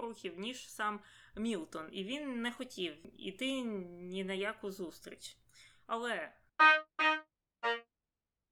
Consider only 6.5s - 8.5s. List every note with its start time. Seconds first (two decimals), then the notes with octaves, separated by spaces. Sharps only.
6.60 D#4
7.00 D#4
7.64 A#3